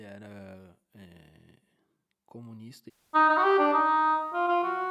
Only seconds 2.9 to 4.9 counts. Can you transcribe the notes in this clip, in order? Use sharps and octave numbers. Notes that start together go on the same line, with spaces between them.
D#4
D#4
F#4
G4
D4
D#4
F4
F4
F#4